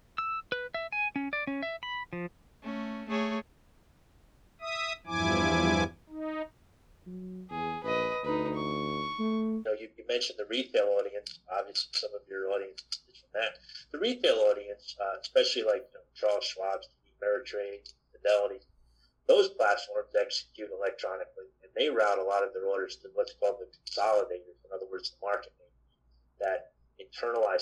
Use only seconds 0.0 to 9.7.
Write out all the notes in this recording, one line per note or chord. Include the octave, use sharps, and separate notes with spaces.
E6
B4
E5
G#5
C#4
D5
C#4
E5
B5
F3
A3 C#4
A3 G#4 C#5
E5 D#6
E2 G2 F3 E4 G#5 D6
D#4
F#3
E2 G#4
A#1 B4 D#5
D2 D#4 B4
C#6
A3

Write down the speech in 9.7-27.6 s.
know, you, you, mentioned the retail audience. Obviously, some of your audience is from that. The retail audience, uh, especially like you know, Charles Schwab's, Ameritrade, Fidelity, those platforms execute electronically, and they route a lot of their orders to what's called the consolidators. In other words, the market that internalize